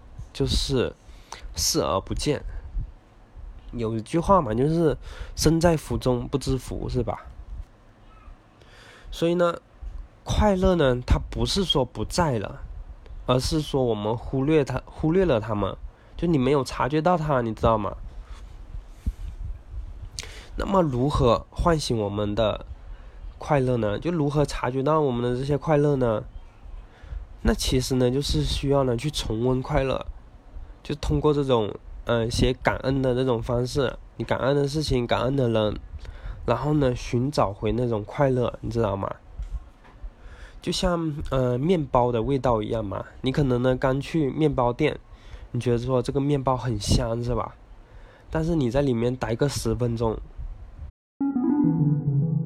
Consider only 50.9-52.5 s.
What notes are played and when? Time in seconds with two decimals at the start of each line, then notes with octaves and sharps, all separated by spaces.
51.21 C#4
51.36 B3
51.44 E4
51.50 D4
51.64 E3
51.79 D3
52.07 C#3
52.22 E3